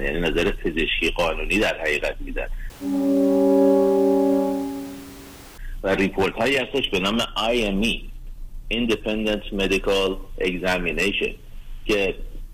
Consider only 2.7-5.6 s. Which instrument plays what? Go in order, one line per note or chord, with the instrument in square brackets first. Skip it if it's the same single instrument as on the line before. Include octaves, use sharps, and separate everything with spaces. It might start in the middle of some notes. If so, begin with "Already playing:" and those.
[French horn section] G3 C#4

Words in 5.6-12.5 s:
و report هایی هستش به نام IME Independent Medical Examination که